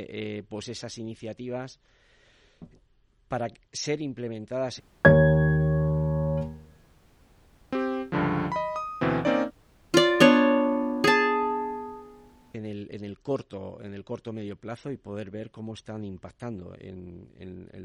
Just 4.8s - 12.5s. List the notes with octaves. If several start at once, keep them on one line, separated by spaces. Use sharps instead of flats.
D#2 C#5 G#6
C4 G4
C#2 G2 D3 F3
D#5 B5
D#6
D2 B2 E3 C4
A#3 C4 C#4 D#4 D5
F4 D5
B3 D4 C#5
G#4 A5